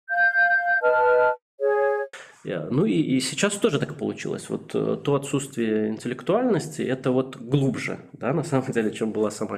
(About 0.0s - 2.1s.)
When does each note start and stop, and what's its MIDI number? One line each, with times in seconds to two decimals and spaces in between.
0.10 0.78 77
0.10 0.78 91
0.82 1.30 71
0.82 1.30 75
0.82 1.30 81
0.82 1.30 89
1.60 2.02 68
1.60 2.02 73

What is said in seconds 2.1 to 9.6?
Ну и, и сейчас тоже так получилось. Вот э, то отсутствие интеллектуальности, это вот глубже, да, на самом деле, чем была сама